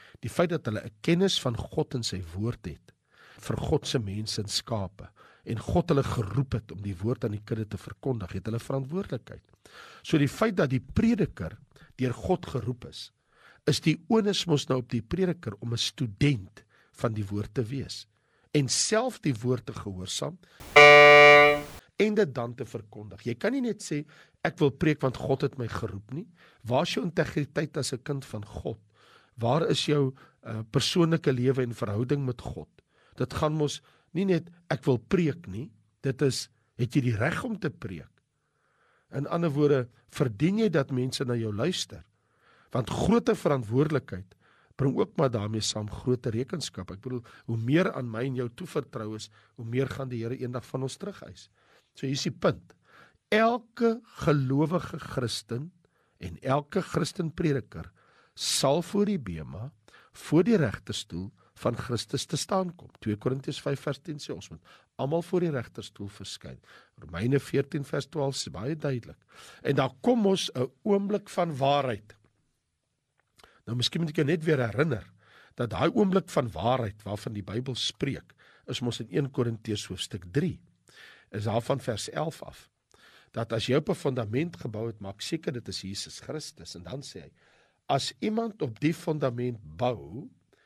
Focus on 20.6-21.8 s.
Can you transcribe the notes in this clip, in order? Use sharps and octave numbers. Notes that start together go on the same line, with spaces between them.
D3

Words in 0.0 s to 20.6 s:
die feit dat hulle 'n kennis van God en sy woord het vir God se mense en skape en God hulle geroep het om die woord aan die kudde te verkondig, het hulle verantwoordelikheid. So die feit dat die prediker deur God geroep is, is die onus mos nou op die prediker om 'n student van die woord te wees en self die woord te gehoorsaam